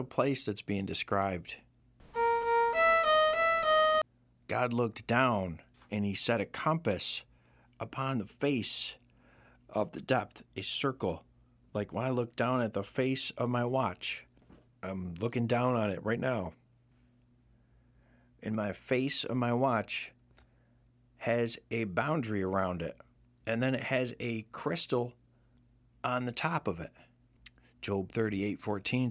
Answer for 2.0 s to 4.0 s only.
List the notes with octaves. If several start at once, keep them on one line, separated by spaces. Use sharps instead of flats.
A#4
A#4
E5
D#5
E5
D#5